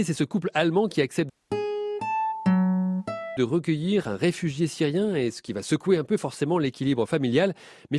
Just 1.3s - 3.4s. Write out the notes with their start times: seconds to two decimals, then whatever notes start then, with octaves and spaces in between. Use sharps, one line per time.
1.52 G#4
2.01 A5
2.46 F#3
3.07 E5